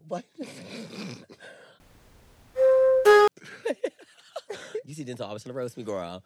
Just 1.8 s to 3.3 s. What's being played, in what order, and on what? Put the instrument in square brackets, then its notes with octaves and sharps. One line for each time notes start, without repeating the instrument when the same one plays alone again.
[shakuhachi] C5
[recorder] G#4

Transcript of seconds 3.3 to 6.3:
you see, Denzel always trying to roast me, girl.